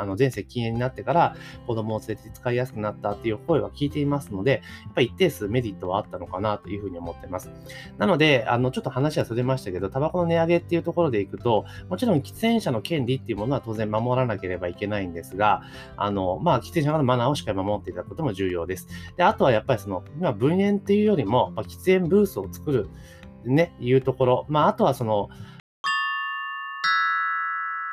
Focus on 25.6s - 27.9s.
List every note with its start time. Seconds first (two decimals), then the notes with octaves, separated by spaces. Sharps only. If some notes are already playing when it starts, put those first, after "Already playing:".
25.84 C#6 D#6 A6 F7
26.84 E6 F#6 G#6 A6 B6